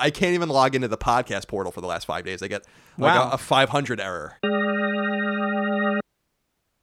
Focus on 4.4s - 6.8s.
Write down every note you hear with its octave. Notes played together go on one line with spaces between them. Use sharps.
G#3 D5 G5 D#6 F6 A#6